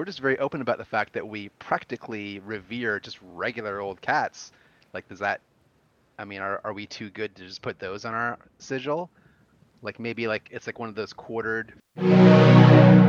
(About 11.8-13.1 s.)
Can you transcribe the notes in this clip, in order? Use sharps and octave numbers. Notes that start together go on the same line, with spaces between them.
B2 D#3 F#3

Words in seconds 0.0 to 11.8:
we're just very open about the fact that we practically revere just regular old cats, like does that? I mean, are are we too good to just put those on our sigil? Like maybe like it's like one of those quartered